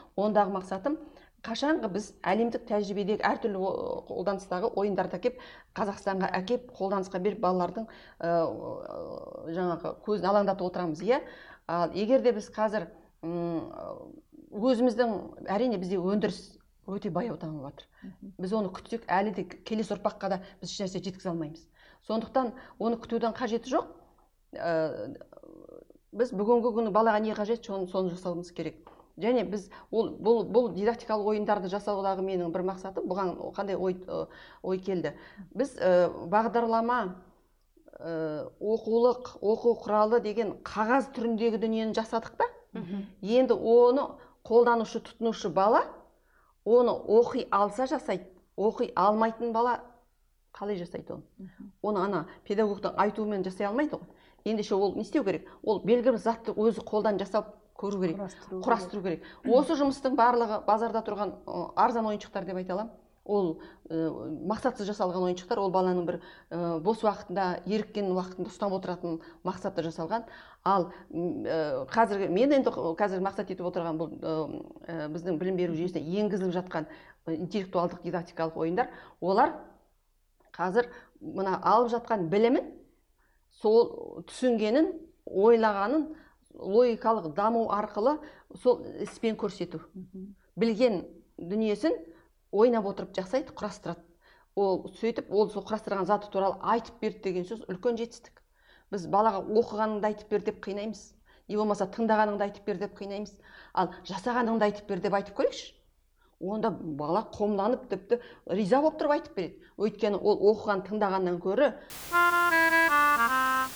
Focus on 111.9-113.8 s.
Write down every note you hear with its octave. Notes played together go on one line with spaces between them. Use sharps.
F4
F4
E4
E4
D4
A#3
C4